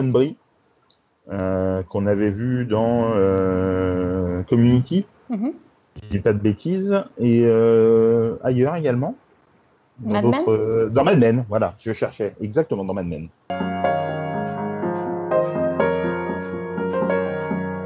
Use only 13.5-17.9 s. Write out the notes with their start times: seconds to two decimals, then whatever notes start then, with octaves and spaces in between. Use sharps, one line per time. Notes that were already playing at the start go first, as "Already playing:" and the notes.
Already playing: F#2 C#5 F5
13.60 F#2
13.84 D#3 C#5 F5
14.09 D#3
14.34 G#2
14.57 G#2
14.82 F3
15.07 F3
15.31 D#3 C5 D#5
15.55 F2
15.79 F2 A#4 C#5
16.04 F3
16.29 F#2
16.53 F3
16.77 F#2 A#4
16.93 C5
17.02 F#2
17.10 A#4 C#5
17.26 D#3
17.51 F#2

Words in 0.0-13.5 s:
Brie, euh, qu'on avait vu dans euh, Community, Mhm. je dis pas de bêtises, et euh, ailleurs également. Dans Mad Men? euh, Dans Mad Men, voilà, je cherchais exactement dans Mad Men.